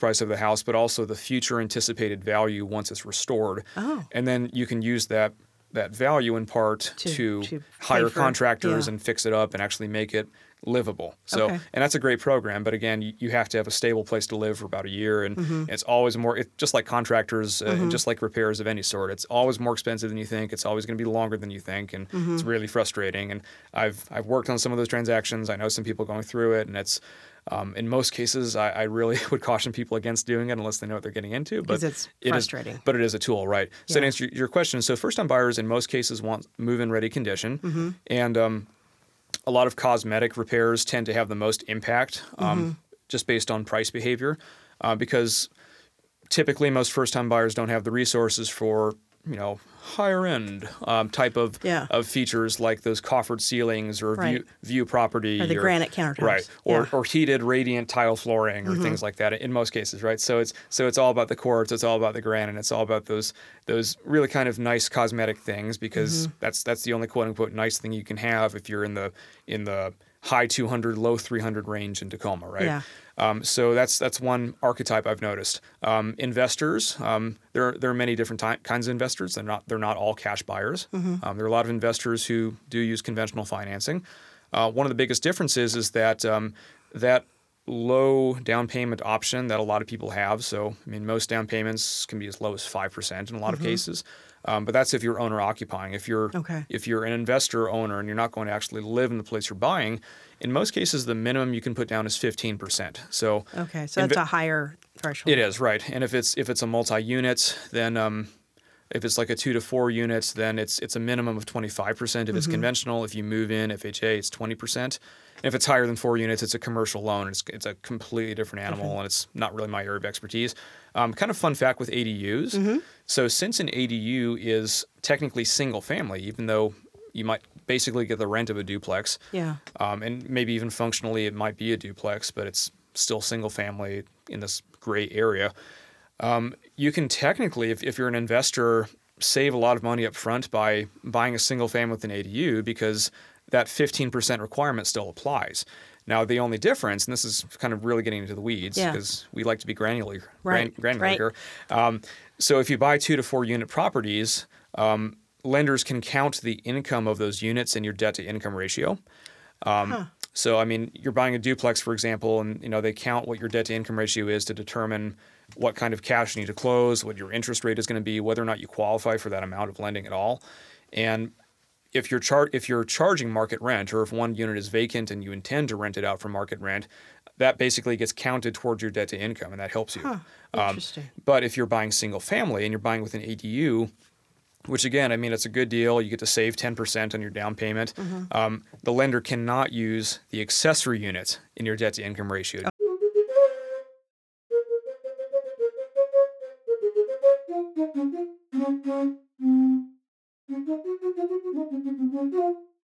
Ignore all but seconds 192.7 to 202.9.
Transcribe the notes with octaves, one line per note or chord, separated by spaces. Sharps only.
G#4
F#4
G#4
G#4
C5
C#5
C5
A#4
A#4
C5
C5
C5
C#5
C5
A#4
C5
C#5
C#5
C5
A#4
G#4
G#4
C5
C#5
F4
D#4
C#4
F4
C4
C#4
C#4
C4
C#4
D#4
F#4
F#4
F4
F#4
F#4
C#4
D#4
C#4
C#4
C4
C#4
F#4
F4